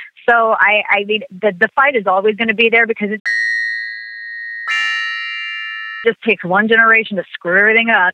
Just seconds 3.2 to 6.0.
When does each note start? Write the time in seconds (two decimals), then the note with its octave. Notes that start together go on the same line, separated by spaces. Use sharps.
3.26 G#6 A#6 B6
4.68 E6 A6 A#6 C7 D7 F7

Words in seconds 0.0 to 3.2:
So I, I mean, the the fight is always going to be there because it